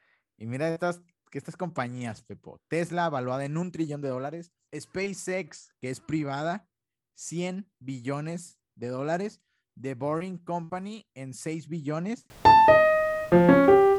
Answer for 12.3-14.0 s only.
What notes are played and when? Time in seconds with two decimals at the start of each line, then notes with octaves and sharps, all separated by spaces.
12.45 A5
12.68 D#5
13.32 F3
13.49 C#4
13.68 G4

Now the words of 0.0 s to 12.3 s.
Y mira estas, que estas compañías, Pepo. Tesla, valuada en un trillón de dólares. SpaceX, que es privada, 100 billones de dólares. The Boring Company en 6 billones.